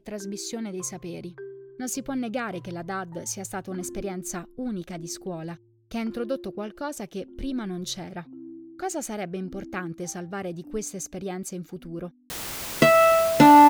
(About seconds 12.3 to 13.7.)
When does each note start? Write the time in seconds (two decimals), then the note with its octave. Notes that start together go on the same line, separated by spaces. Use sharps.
12.82 E5
13.40 D4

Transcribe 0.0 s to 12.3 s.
trasmissione dei saperi. Non si può negare che la DAD sia stata un'esperienza unica di scuola, che ha introdotto qualcosa che prima non c'era. Cosa sarebbe importante salvare di queste esperienze in futuro?